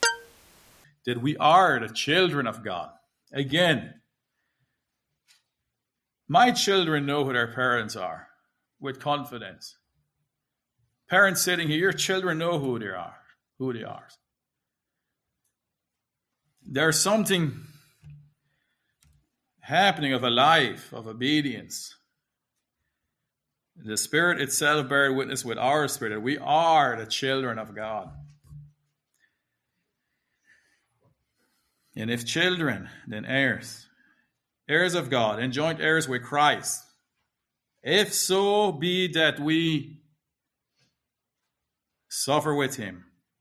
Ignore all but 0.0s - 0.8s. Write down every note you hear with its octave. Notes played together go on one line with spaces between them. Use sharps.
A#4 G6